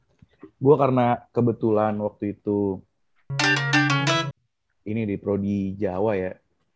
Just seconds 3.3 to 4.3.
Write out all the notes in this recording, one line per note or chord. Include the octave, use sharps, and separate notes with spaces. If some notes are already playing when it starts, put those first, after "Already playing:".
Already playing: C#3
D4 G4
A#3
D4 G4
D3 C#4
E3
E4 B4 E5
C#3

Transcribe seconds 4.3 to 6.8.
ini di prodi Jawa ya,